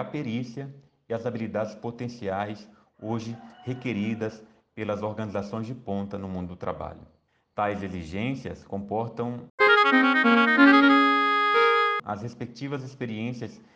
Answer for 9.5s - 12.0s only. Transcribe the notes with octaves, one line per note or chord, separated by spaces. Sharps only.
G#4 C5
A#4
G#4
C#4
C4 D#4
C#4
D#4
A#3 C#4
C#4
D#4
C#4 F4
G4
G#4
A#4
G#4
A#4